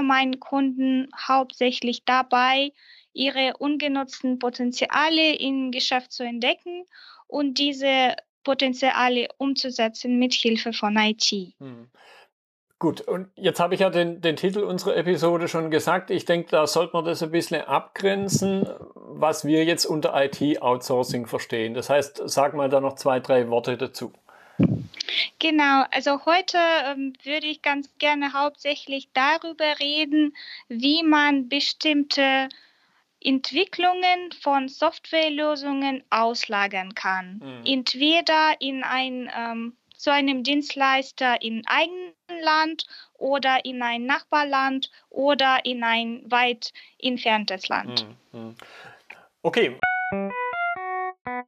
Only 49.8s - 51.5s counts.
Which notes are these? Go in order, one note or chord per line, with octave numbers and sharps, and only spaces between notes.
F#5
G3
B4
F5
F#4
B3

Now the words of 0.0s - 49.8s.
meinen Kunden hauptsächlich dabei, ihre ungenutzten Potenziale im Geschäft zu entdecken und diese Potenziale umzusetzen mit Hilfe von IT. Hm. Gut, und jetzt habe ich ja den, den Titel unserer Episode schon gesagt. Ich denke, da sollte man das ein bisschen abgrenzen, was wir jetzt unter IT-Outsourcing verstehen. Das heißt, sag mal da noch zwei, drei Worte dazu. Genau, also heute ähm, würde ich ganz gerne hauptsächlich darüber reden, wie man bestimmte Entwicklungen von Softwarelösungen auslagern kann. Mhm. Entweder in ein, ähm, zu einem Dienstleister im eigenen Land oder in ein Nachbarland oder in ein weit entferntes Land. Mhm. Okay,